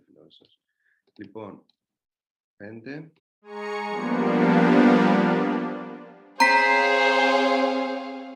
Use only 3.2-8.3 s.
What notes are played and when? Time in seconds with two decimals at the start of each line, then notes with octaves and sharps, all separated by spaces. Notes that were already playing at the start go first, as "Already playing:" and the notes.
3.42 G#3 G#5 A#5 C#6 C#7
3.88 F3 G3 A#3 B3 D4
6.40 C4 G#4 C5 C#5 F5 A#5 B6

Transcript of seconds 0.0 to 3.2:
φίλε. Λοιπόν, πέντε.